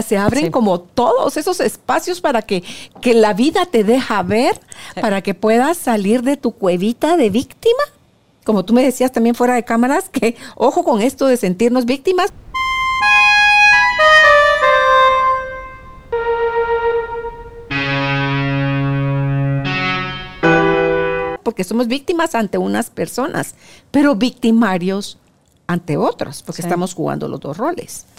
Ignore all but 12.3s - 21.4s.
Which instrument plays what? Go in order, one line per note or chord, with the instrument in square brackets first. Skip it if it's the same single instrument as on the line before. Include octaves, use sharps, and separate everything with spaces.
[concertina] C6
G#5
B5
D#5
D5
C5
[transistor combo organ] A#4
[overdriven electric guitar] C#3
F#3
[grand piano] E3 G4 B4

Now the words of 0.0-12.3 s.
se abren como todos esos espacios para que, que, la vida te deja ver, para que puedas salir de tu cuevita de víctima. Como tú me decías también fuera de cámaras, que ojo con esto de sentirnos víctimas,